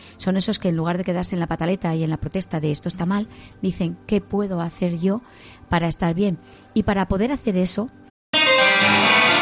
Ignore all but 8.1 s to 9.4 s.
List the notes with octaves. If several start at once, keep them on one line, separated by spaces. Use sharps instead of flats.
D#4
C5
D5 G5
G#2 G3
A3 B3
D4 F4